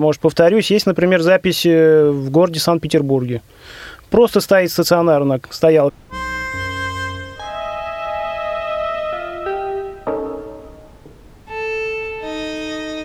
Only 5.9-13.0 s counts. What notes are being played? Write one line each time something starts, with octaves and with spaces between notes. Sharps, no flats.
B1 C5
F#2
D#5 E5 G#5
F4
G4
C#4 D#4 A4 A#4 D#5
A4
D#4 D#5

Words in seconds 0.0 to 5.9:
может, повторюсь, есть, например, запись э, в городе Санкт-Петербурге. Просто стоит стационарно, стояла